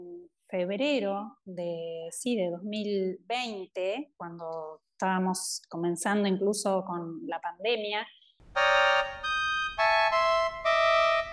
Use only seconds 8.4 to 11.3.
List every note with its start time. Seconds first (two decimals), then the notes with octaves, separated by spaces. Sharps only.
8.56 C#5 D5 G5 A#5 D#6 F6
9.24 D#6 G6
9.78 E5 G#5 A5 C#6
10.12 E5 C6
10.65 D#5 E5 D6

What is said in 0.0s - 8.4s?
febrero de, sí, de 2020, cuando estábamos comenzando incluso con la pandemia,